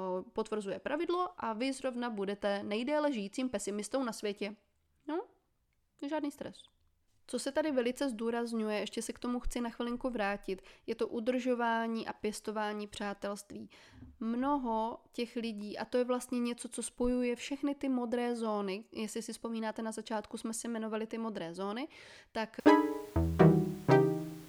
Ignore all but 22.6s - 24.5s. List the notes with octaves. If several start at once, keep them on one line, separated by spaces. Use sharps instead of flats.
D4 D#4 G#4 A4 G#5 B5
E2
D#3 E3 G3 F#4 G4
C#3 E3 D#4 G4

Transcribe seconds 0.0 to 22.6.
potvrzuje pravidlo a vy zrovna budete nejdéle žijícím pesimistou na světě. No, žádný stres. Co se tady velice zdůrazňuje, ještě se k tomu chci na chvilinku vrátit, je to udržování a pěstování přátelství. Mnoho těch lidí, a to je vlastně něco, co spojuje všechny ty modré zóny, jestli si vzpomínáte, na začátku jsme si jmenovali ty modré zóny, tak